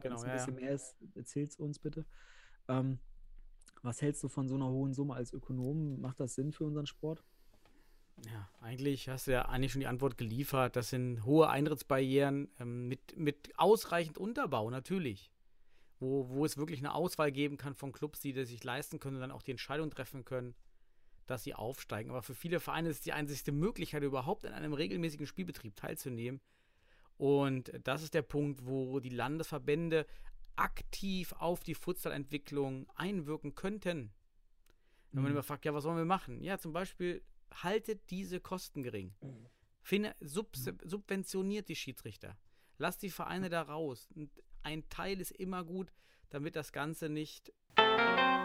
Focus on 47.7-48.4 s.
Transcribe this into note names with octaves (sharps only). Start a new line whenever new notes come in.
C3 A3 A4
A#3 A#4
F#3
C4 C5